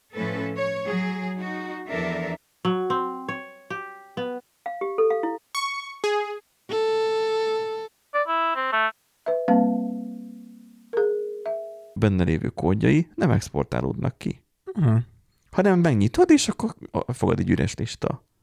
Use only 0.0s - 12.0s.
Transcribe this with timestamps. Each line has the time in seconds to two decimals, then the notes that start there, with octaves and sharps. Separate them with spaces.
0.14 A2 F3 C#4 A4 B4
0.57 C#5
0.86 F#3 G#4
1.36 D#4 F#4
1.89 E2 F3 D4 A4 A#4 E5
2.65 F#3
2.90 C4
3.29 C#5
3.70 G4
4.17 B3
4.66 F5
4.81 G4
4.98 A4
5.10 F5
5.23 E4
5.55 C#6
6.04 G#4
6.70 A4
8.14 D5
8.28 E4
8.56 C4
8.72 A3
9.26 B4 E5
9.48 G3 A#3 C4 B4 F5
10.93 G#4 A#4
11.46 E5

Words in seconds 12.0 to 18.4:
benne lévő kódjai nem exportálódnak ki, Uh-huh. hanem megnyitod, és akkor fogad egy üres lista.